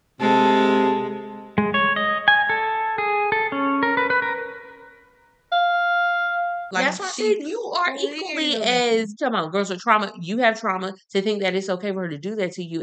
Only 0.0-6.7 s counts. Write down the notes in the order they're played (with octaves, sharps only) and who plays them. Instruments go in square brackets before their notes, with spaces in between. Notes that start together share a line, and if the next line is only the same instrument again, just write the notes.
[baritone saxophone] C3 [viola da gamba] G#3 [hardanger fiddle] A4
[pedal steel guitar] G#3
C#5
D#5
G#5
A4
G#4
A4
C#4
A#4
B4
B4
A#4
[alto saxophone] F5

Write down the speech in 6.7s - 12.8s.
Like That's why I she said you are equally as talking about girls with trauma. You have trauma to think that it's okay for her to do that to you,